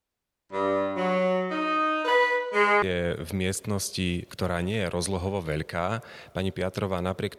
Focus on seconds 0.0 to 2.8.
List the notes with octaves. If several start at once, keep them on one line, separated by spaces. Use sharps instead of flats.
G2
F#3
D#4
B4
G#3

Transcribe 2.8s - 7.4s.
je v miestnosti, ktorá nie je rozlohovo veľká. Pani Piatrová, napriek